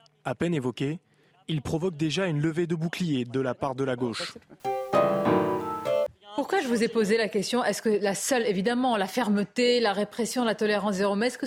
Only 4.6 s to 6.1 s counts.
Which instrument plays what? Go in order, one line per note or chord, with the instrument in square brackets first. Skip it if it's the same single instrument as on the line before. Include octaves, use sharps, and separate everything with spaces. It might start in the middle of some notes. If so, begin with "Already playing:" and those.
[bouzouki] G4 [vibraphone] C5
[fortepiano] C#2 D#5 [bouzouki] D3 E3 A3 [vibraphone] G3
[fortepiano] F#2 A2 D#3 [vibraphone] F#4 B5
[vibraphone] A5 E6
[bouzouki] A3 D4 [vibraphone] C5